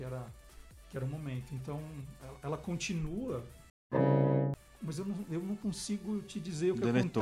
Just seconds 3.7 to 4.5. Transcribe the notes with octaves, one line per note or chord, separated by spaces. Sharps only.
C2 C#3